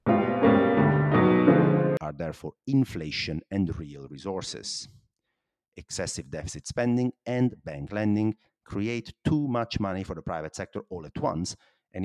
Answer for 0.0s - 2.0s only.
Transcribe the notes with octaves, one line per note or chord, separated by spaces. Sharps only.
B2 G3 C4 F4
B2 G3 A#3 C#4
D2 D3 G3
B2 F#3 B3 D#4
D3 F3 G#3 C4 F4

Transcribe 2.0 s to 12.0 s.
are therefore inflation and real resources excessive deficit spending and bank lending create too much money for the private sector all at once. And